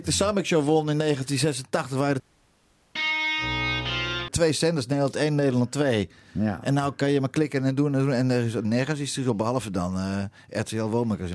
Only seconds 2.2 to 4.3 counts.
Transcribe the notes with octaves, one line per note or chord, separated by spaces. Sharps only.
D#4
B1
F3